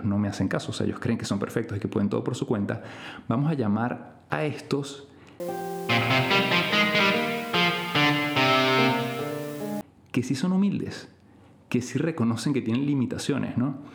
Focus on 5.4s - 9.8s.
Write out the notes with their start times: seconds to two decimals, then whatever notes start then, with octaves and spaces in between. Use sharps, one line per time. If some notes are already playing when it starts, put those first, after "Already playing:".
Already playing: F3
5.48 G4
5.90 F2 A#2
6.10 C3
6.31 D#3 G3
6.52 F3
6.72 D#3 G#3
6.95 G#3
7.00 G3
7.14 A#3
7.54 F3 G#4
7.95 D3 D4
8.37 C3 D4
8.78 A#3
9.19 D3
9.60 G#3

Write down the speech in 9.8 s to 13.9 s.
que sí son humildes, que sí reconocen que tienen limitaciones, ¿no?